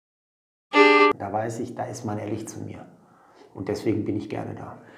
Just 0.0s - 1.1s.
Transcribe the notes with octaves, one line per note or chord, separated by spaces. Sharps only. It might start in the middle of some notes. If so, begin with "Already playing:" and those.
D4 G4 G#4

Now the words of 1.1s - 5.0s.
Da weiß ich, da ist man ehrlich zu mir. Und deswegen bin ich gerne da.